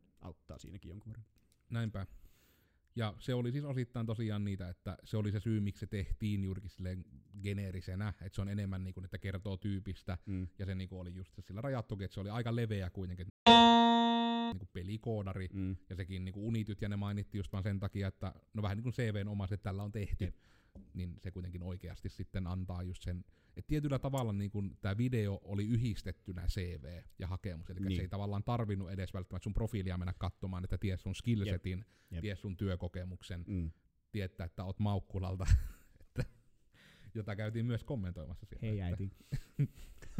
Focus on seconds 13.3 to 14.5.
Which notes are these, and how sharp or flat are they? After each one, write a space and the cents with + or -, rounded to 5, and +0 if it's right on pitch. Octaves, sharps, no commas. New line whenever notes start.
A#3 +0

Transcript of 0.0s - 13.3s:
auttaa siinäkin jonkun verran. Näinpä. Ja se oli siis osittain tosiaan niitä, että se oli se syy, miksi se tehtiin juurikin silleen geneerisenä, että se on enemmän niin kuin, että kertoo tyypistä, Mm. ja se niin kuin oli just sillä rajattukin, että se oli aika leveä kuitenkin, että